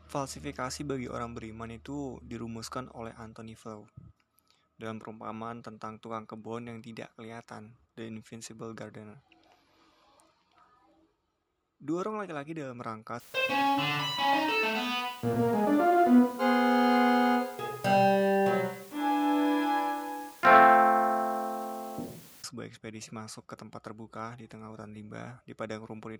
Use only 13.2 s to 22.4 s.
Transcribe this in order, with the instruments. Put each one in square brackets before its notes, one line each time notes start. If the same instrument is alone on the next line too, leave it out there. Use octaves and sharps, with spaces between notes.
[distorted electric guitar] C5
C#4
D3
B5
C#4
D#4
A4
A3
B3
[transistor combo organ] A#2
A#3
G#3
D4
F4
F4
B3
[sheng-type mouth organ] B3 G#4 C5 F#5 C6 F6
[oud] G#4
G3
F#3
[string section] D4 E4 B4 G#5
[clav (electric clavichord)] A3 C4 F4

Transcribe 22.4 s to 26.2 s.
sebuah ekspedisi masuk ke tempat terbuka di tengah hutan limbah. Di padang rumput